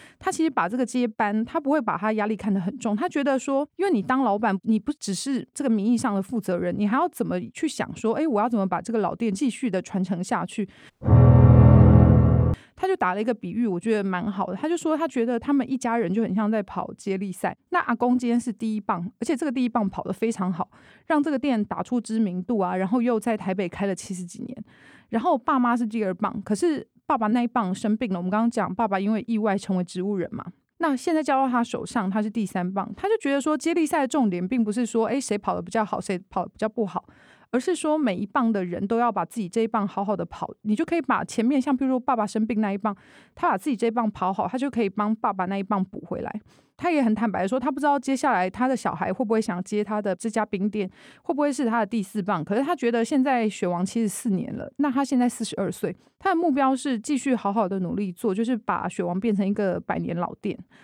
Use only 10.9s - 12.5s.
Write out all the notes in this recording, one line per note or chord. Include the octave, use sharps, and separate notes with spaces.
A1 E2 G#2 B2